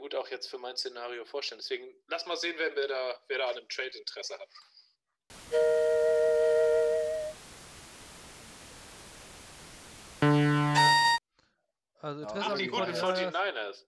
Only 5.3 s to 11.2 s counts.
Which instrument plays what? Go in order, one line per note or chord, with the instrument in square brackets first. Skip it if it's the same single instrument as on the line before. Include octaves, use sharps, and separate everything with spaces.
[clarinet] A#4 [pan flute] D#5
[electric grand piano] D3
[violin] A#5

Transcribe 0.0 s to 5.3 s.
gut auch jetzt für mein Szenario vorstellen. Deswegen lass mal sehen, wer, wer, da, wer da an einem Trade Interesse hat.